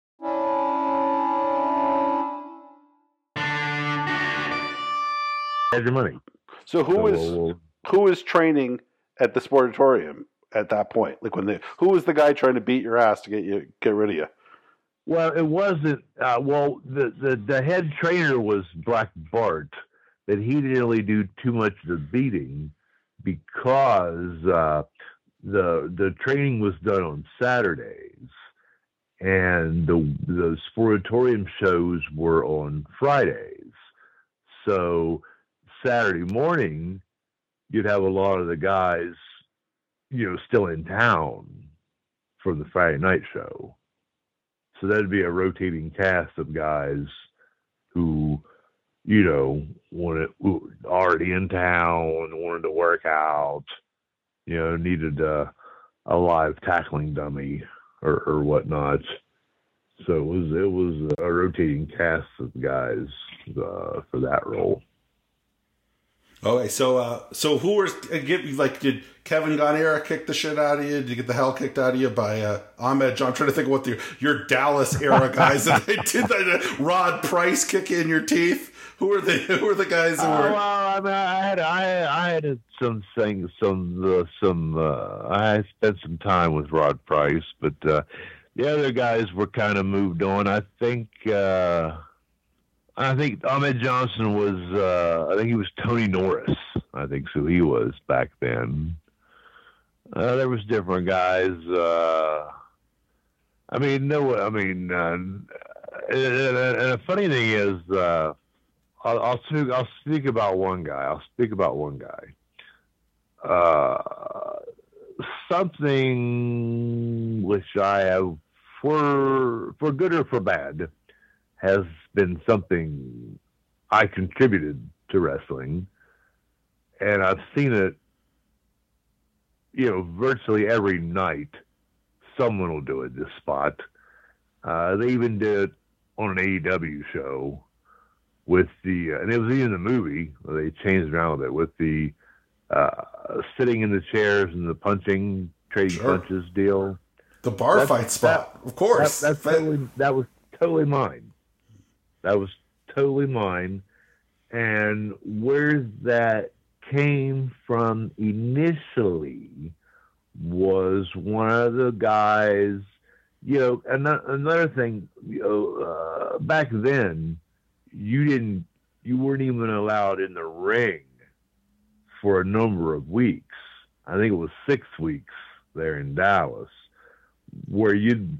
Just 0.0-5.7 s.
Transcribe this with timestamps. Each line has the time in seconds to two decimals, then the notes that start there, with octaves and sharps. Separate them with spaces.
0.22 C#4 D4 E4
3.36 D3 D4
4.07 D4 F#4
4.52 D5